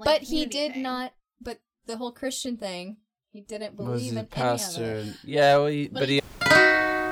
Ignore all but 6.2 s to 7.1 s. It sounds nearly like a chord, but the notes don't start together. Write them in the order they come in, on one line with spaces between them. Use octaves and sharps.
F5 B4 D#4 F#4